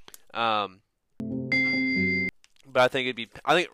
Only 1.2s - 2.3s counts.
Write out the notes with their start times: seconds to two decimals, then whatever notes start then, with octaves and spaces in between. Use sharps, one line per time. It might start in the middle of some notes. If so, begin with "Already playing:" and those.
Already playing: C3 A3
1.30 C3
1.52 C4 C7
1.73 C4
1.96 F#2